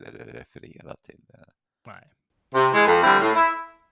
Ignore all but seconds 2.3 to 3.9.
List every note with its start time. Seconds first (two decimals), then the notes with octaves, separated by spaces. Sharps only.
2.55 C3
2.71 E3 G#3
2.87 F2
3.03 D3 G3 C4 E4
3.20 A2
3.36 E4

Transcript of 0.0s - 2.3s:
eller referera till. Nej.